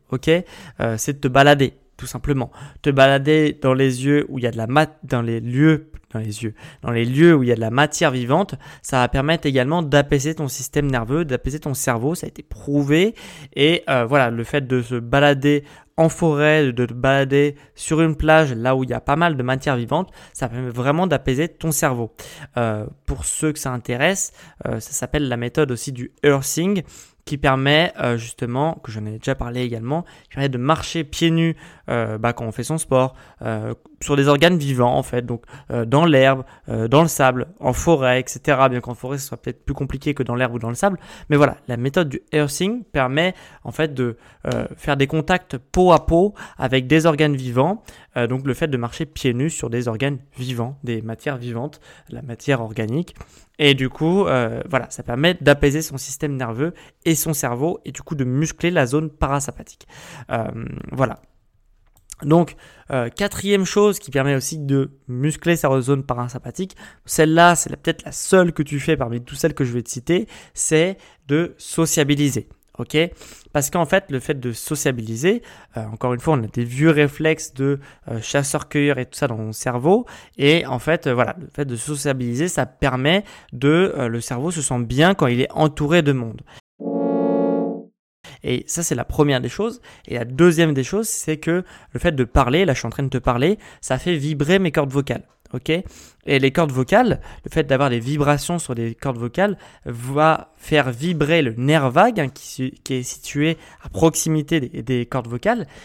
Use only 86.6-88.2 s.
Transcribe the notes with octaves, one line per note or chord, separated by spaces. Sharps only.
F3 F#3 A3 A#3 C#4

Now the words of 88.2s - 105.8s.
Et ça, c'est la première des choses. Et la deuxième des choses, c'est que le fait de parler, là, je suis en train de te parler, ça fait vibrer mes cordes vocales ok? Et les cordes vocales, le fait d'avoir des vibrations sur les cordes vocales va faire vibrer le nerf vague hein, qui, est situé à proximité des, cordes vocales.